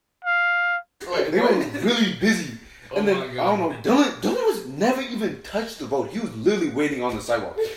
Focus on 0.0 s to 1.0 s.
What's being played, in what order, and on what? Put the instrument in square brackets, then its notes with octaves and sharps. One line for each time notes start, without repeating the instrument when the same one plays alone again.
[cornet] F5